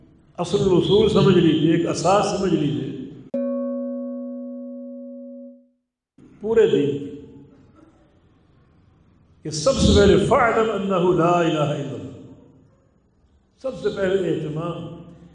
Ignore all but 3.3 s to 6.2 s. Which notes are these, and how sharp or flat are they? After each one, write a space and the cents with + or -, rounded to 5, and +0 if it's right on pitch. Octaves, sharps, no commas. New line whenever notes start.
B3 +0 C#5 +0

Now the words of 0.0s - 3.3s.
اصل اصول سمجھ لیجیے ایک اساس سمجھ لیجیے